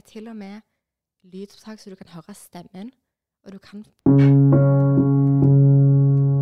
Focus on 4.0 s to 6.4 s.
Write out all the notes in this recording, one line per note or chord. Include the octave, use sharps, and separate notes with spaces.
C#3
C#4
C#3
C#3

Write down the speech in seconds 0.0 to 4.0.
til og med lydopptak så du kan høre stemmen. Og du kan,